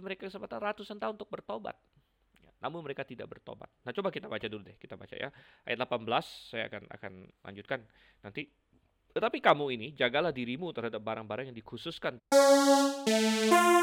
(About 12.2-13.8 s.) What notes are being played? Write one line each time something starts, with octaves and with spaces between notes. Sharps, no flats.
C#4
A3
F4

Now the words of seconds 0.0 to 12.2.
mereka kesempatan ratusan tahun untuk bertobat. Namun mereka tidak bertobat. Nah, coba kita baca dulu deh. Kita baca ya. Ayat 18 saya akan akan lanjutkan nanti. Tetapi kamu ini jagalah dirimu terhadap barang-barang yang dikhususkan